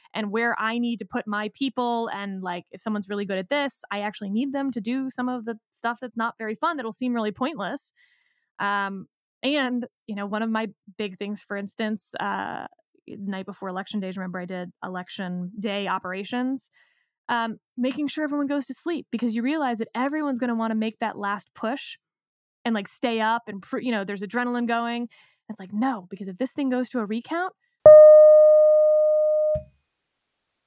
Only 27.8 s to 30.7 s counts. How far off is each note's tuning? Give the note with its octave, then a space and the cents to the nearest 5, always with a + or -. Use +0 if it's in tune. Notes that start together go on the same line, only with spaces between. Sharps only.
D#5 -30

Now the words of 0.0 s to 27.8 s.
and where I need to put my people. And like, if someone's really good at this, I actually need them to do some of the stuff that's not very fun, that'll seem really pointless. Um, and, you know, one of my big things, for instance, uh, night before election days, remember I did election day operations. Um, making sure everyone goes to sleep because you realize that everyone's going to want to make that last push and like stay up and pr- you know there's adrenaline going it's like no because if this thing goes to a recount